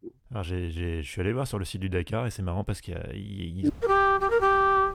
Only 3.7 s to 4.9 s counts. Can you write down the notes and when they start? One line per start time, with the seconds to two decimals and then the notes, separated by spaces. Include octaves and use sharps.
3.82 A#4
3.88 G4
4.21 G4
4.30 A#4
4.41 G4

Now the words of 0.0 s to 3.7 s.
Alors je suis allé voir sur le site du Dakar et c'est marrant parce qu'ils